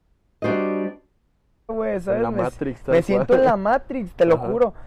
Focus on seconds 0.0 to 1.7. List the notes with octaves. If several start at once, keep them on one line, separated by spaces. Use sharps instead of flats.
G3 D4 F#4 C5 D#5